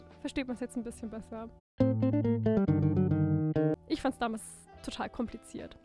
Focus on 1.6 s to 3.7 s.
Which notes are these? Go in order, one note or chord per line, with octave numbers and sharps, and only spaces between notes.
A2 C4
C4
D4
A#3
A3
G3
G2 D3 D#3
D#3
F#3
D#3
D3 D#3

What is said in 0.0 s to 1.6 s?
versteht man es jetzt ein bisschen besser.